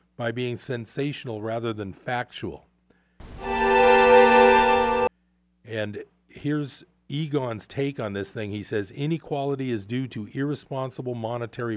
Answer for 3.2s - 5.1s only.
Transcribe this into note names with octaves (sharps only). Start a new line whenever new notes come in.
A#3 G4 B4 A5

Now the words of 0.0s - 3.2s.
by being sensational rather than factual.